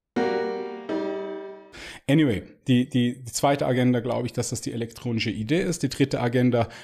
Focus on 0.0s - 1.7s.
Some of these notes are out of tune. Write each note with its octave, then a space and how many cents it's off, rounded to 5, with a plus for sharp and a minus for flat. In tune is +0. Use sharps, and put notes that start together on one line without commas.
G3 +0 A#3 +0 F#4 +0
G3 +0 D#4 +40